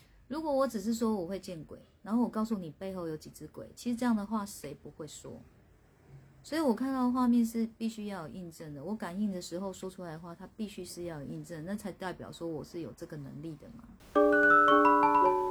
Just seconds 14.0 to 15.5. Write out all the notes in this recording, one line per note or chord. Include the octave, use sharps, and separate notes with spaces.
D4 G#4 D5 D6
F#6
F#6
E6
D4 G#4 D5 C#6
B5
A5
B5
F#4 C#5 A5